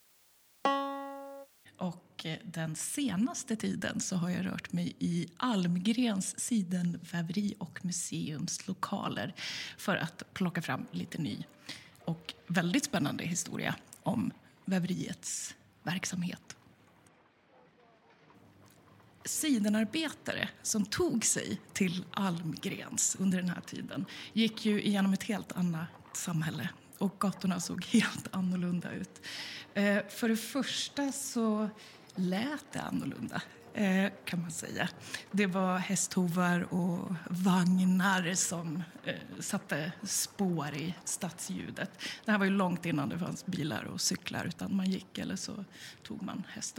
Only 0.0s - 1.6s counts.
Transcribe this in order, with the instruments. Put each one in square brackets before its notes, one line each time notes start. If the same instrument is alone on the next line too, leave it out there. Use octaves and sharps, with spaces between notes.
[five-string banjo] C#4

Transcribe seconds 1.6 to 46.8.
och och eh, den senaste tiden så har jag rört mig i Almgrens sidenväveri och museums lokaler för att plocka fram lite ny och väldigt spännande historia om väveriets verksamhet. Sidenarbetare som tog sig till Almgrens under den här tiden gick ju igenom ett helt annat samhälle och gatorna såg helt annorlunda ut. Eh, för det första så lät det annorlunda, eh, kan man säga. Det var hästhovar och vagnar som eh, satte spår i stadsljudet. Det här var ju långt innan det fanns bilar och cyklar, utan man gick eller så tog man häst